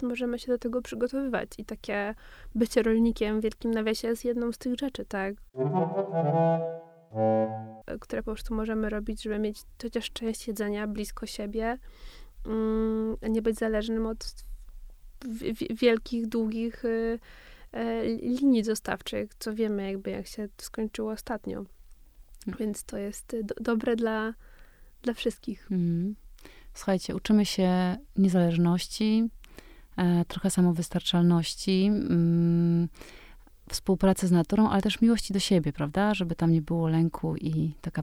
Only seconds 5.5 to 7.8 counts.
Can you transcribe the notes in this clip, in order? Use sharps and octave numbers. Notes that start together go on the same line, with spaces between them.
C3
D3
F#3
E3
G3
E3
D3
E3
A2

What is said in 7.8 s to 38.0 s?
które po prostu możemy robić, żeby mieć chociaż część jedzenia blisko siebie, mm, a nie być zależnym od wielkich, długich y, e, linii dostawczych, co wiemy jakby jak się skończyło ostatnio. Mm. Więc to jest y, do, dobre dla, dla wszystkich. Mm. Słuchajcie, uczymy się niezależności, e, trochę samowystarczalności, mm, współpracy z naturą, ale też miłości do siebie, prawda? Żeby tam nie było lęku i taka